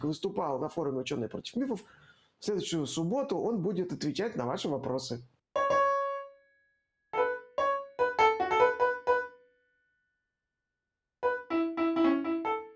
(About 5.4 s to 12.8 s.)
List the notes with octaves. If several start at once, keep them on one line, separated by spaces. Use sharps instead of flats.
C#5
C#5
A4
B4
C#5
B4
A4
F#4
A4
B4
B4
B4
B4
E4
E4
E4
C#4
E4
A4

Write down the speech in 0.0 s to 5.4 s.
выступал на форуме «Ученые против мифов». В следующую субботу он будет отвечать на ваши вопросы